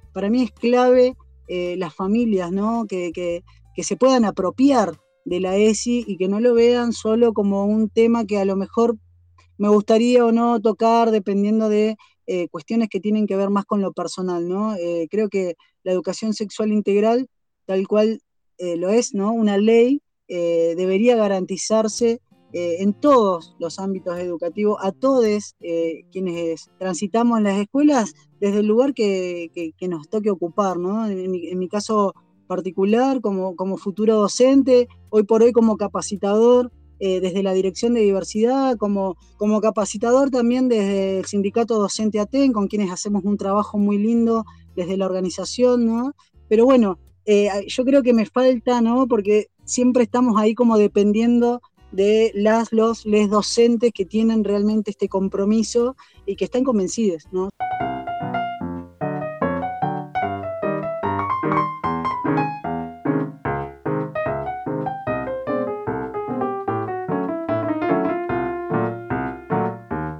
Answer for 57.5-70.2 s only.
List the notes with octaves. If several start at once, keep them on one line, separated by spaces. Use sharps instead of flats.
F#5
F#5
C2 F5
F5
B2 F#3 B3
F5
F2
D3 F#3 D#5
D#5
F2 C#5
F#5
D3 F#3 G5
F#5
G2 F5
E5
D#3 G3 D#5
E5
G2 A#5
C#6
C6
D#3 G3
C#6
C6
E2 C6
C6
B5
C3 D#3 G#3 C#4
G#5
E2 F5
C3 D#3 G#3 C#4
C#2
C3 D#3 G#3 C4
D#5
C#2 E5
F#5
C3 D#3 G#3 C4
G5
C2 D#5
C5
B2 G#3 C4 D5
G#4
C2 A4
G#4
B2 G#3 C4
G4
A2 G4
F#4
F#3 A3 C#4
E4
A2 E4
E4
D#4
F4
F#3 A3 C#4 E4
E4
F4
C2 F4
A#2 F#3 A3
C2
A#2 F#3 A3
D#2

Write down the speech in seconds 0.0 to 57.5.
Para mí es clave eh, las familias, ¿no? Que, se puedan apropiar de la ESI y que no lo vean solo como un tema que a lo mejor me gustaría o no tocar dependiendo de eh, cuestiones que tienen que ver más con lo personal, ¿no? creo que la educación sexual integral, tal cual eh, lo es, ¿no? Una ley eh, debería garantizarse eh, en todos los ámbitos educativos, a todos quienes transitamos en las escuelas desde el lugar que, nos toque ocupar, ¿no? En mi, caso particular, como, como, futuro docente, hoy por hoy como capacitador, desde la Dirección de Diversidad, como, como capacitador también desde el Sindicato Docente ATEN, con quienes hacemos un trabajo muy lindo desde la organización, ¿no? Pero bueno, eh, yo creo que me falta, ¿no? Porque siempre estamos ahí como dependiendo de las, los, les docentes que tienen realmente este compromiso y que están convencidos, ¿no?